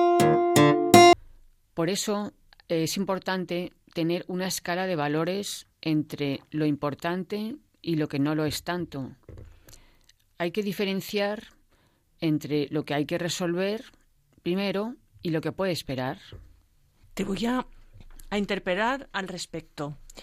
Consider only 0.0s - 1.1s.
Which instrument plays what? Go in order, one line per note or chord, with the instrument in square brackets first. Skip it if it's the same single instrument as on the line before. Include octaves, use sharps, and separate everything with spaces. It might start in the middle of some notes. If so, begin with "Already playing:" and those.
Already playing: [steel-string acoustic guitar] F4
D#2
D3
F4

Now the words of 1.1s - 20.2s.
Por eso es importante tener una escala de valores entre lo importante y lo que no lo es tanto. Hay que diferenciar entre lo que hay que resolver primero y lo que puede esperar. Te voy a, a interpelar al respecto.